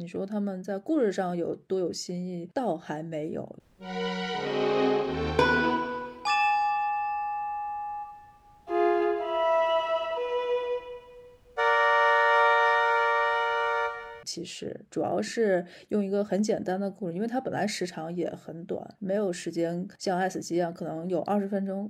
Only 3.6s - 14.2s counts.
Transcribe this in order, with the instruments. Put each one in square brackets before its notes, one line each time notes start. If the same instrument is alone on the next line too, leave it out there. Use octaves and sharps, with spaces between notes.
[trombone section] F#3 [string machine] A#4 F#5 B5
[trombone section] D3 G#3 G#4 [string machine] C4 F#4 D#5
[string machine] D#2 A4 G5 [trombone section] C4 F#4
[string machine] B3 E4 [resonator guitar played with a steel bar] B4
[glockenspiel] G#5 D6 A6 E7
[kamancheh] F4 G#4
E5 B5
B4
[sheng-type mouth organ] A#4 D5 F#5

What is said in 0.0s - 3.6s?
你说他们在故事上有多有新意，倒还没有。